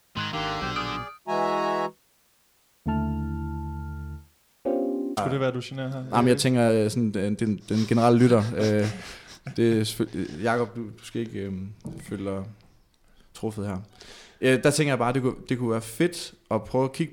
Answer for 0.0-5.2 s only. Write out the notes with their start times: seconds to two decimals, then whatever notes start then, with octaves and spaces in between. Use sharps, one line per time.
0.17 G#2 D#3 C6 F#6 G#6
0.33 G#1 D3 D#3 A#3 G4
0.61 A#1 B2 F#3 G4 C5
0.76 G#4 D5 D#6 F6 D7
1.28 E3 G#3 F#4 E5 G#5 A#5
2.86 D#2 D3 A3 E4 A5 F6
4.65 B3 C#4 D4 F4 G4 C5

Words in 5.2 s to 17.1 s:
skulle det være, du generer her? Nej, men jeg tænker øh, sådan, den, den, den generelle lytter. Øh, det er selvfølgelig... Jacob, du, du skal ikke øh, føle dig truffet her. Øh, der tænker jeg bare, det kunne, det kunne være fedt at prøve at kigge